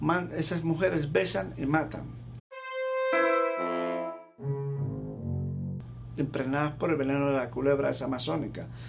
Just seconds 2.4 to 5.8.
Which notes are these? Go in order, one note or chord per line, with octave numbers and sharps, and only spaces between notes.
C5
E4 B4
F2
C#3
G#1
F#1